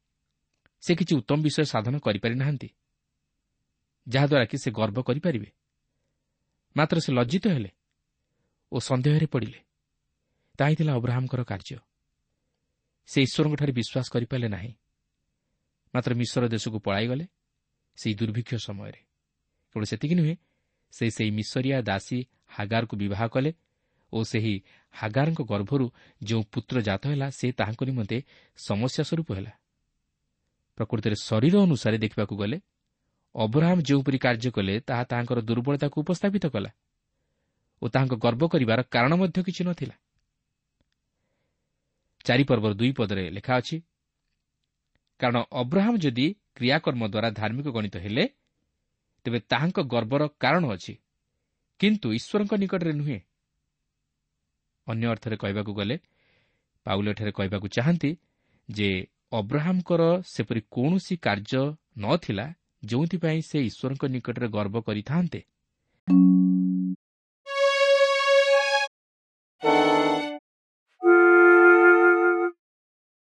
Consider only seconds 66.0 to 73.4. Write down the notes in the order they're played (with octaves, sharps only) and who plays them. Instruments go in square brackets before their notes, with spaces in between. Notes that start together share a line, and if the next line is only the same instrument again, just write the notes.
[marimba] F#3 C#4
[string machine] C#5
C#5
G#5
[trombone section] E2 D#3 A4 [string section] D4 F#5
[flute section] F4 A4 F#5 D#6